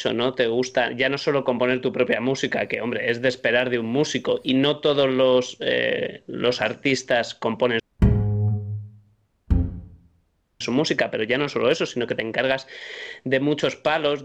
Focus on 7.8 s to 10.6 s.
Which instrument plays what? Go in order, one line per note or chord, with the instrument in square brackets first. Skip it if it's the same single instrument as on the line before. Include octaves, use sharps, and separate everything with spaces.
[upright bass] G#2
F2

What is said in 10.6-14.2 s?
su música, pero ya no solo eso, sino que te encargas de muchos palos